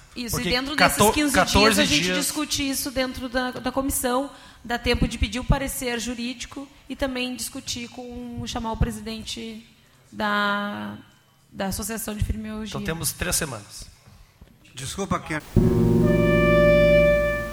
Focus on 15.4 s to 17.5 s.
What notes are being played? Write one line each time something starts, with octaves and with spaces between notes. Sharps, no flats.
A1 A#2 F#3
D5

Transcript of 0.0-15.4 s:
Isso, Porque e dentro desses 15 dias a gente dias... discute isso dentro da, da comissão, dá tempo de pedir o parecer jurídico e também discutir com, chamar o presidente da, da Associação de Fibromialgia. Então temos três semanas. Desculpa